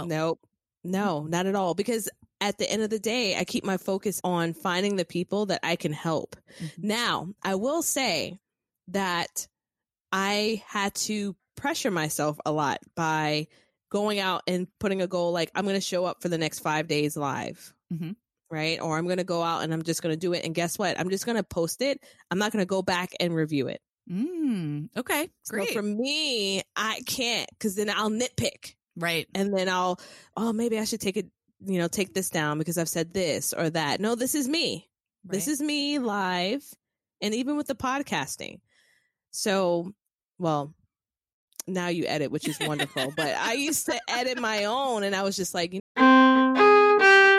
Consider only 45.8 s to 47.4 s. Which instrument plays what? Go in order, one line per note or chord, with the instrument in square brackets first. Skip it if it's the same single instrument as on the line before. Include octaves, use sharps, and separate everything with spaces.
[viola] C4
G#4
G4